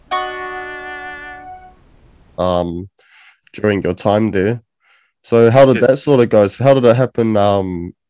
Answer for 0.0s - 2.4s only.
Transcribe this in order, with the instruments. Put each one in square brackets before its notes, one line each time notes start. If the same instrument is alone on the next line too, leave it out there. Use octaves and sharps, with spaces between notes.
[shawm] D4 [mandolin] F#4 D#5 [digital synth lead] F#5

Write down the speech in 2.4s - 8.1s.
Um, during your time there. So how did yeah. that sort of go? So how did it happen? Um,